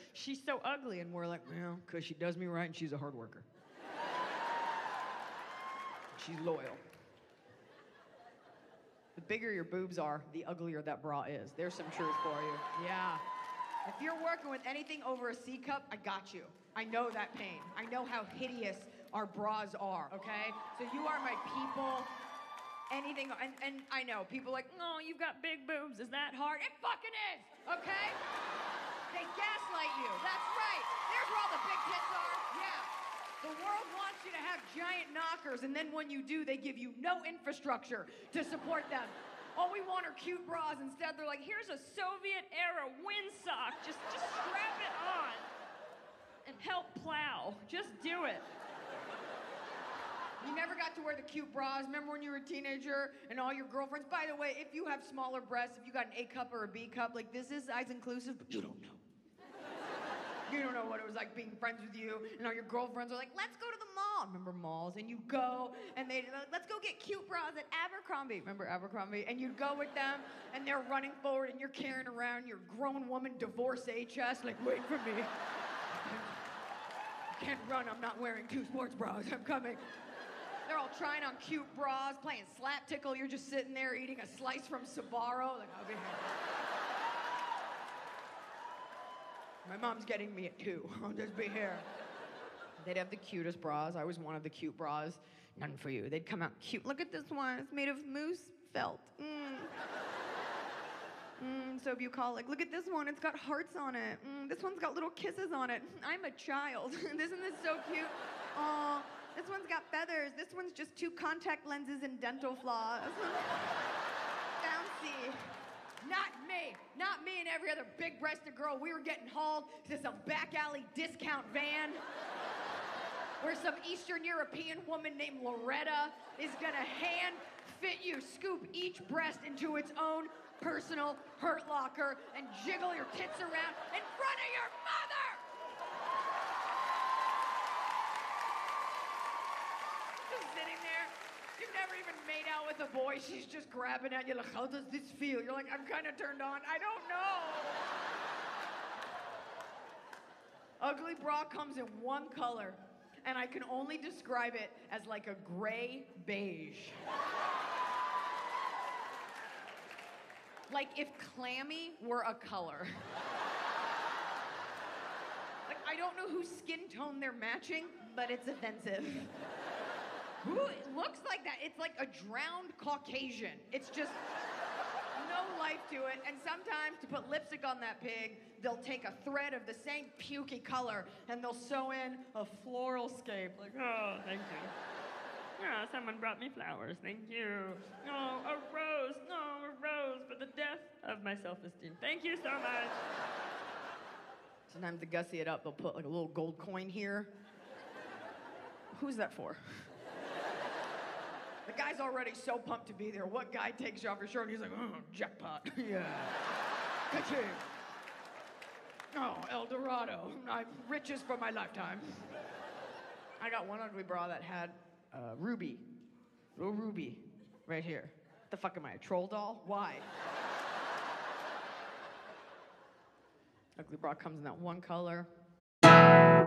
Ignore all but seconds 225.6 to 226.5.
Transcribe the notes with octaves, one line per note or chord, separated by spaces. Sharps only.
B2 E3 F#3 A3